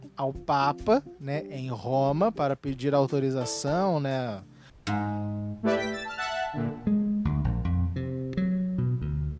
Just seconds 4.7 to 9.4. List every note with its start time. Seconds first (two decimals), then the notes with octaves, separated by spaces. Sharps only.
4.87 G#2
5.63 A3 E4 G4 B4 D5 E5
5.75 G5 B6
5.92 E6 A6
6.05 A5 F6
6.17 E5 F#5 A5 F#6
6.53 A#2 D3
6.87 G#3
7.25 D2
7.44 A#1
7.65 F2
7.96 C3
8.37 F#3
8.78 B2
9.01 D2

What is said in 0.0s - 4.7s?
ao Papa né, em Roma para pedir autorização né,